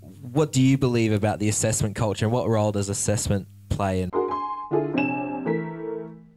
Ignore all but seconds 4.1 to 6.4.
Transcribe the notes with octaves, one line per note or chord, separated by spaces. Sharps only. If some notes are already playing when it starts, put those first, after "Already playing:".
D4 F#4 G#4 A#4 C6
G#5 C6
D3 D4 E4 F4 G#4 A4
A#1 C3 D4 C#5 G#5 E7
E3 A3 A#4 B6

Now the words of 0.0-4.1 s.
what do you believe about the assessment culture and what role does assessment play in